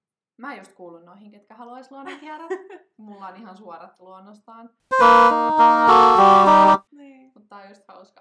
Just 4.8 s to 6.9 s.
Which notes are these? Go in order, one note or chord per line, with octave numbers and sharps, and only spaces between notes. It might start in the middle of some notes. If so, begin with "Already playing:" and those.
C5
A#3 B4
D#4
A#3 A#4
F#4 A4
G3 G4
D#4 G4
G4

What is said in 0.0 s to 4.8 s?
Mä just kuulun noihin, ketkä haluais luonnonkierrot. Mulla on ihan suorat luonnostaan.